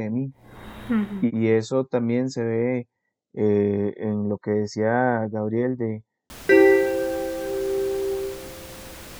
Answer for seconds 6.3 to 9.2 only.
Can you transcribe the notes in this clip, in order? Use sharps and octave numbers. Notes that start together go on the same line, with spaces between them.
E4 G4 C5 B6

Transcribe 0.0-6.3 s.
de mí. y, eso también se ve eh, en lo que decía Gabriel de,